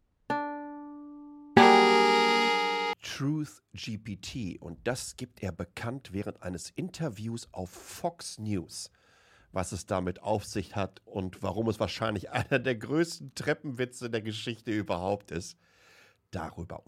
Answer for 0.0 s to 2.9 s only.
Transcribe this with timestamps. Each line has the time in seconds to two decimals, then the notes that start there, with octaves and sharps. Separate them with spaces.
0.30 D4
1.57 F#3 G3 A#3 D4 G4 G#4 A#4 G#5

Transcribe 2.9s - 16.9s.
Truth GPT und das gibt er bekannt während eines Interviews auf Fox News. Was es damit auf sich hat und warum es wahrscheinlich einer der größten Treppenwitze der Geschichte überhaupt ist. Darüber